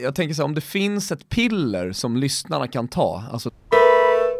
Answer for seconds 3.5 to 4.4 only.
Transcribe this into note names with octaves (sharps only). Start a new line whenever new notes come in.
A3 A#4 B4 B5